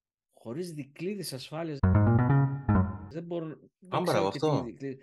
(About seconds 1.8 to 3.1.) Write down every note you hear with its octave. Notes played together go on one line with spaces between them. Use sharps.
F#2
G#2
A#2
B2
C#3
G#2
F#2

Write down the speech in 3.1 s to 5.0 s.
Δεν μπορούν... Άμπρα, αυτό.